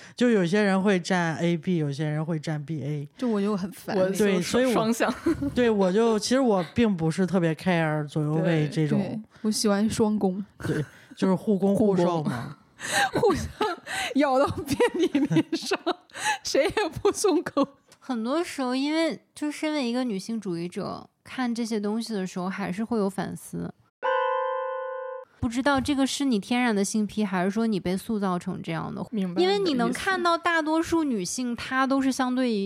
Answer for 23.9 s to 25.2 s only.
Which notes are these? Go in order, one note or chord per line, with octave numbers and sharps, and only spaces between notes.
B4 C5 A5 B5 C6 G6